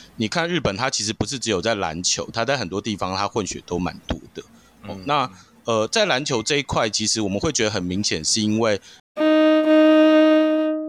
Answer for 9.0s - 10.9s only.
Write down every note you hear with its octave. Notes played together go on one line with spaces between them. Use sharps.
D#4
D#4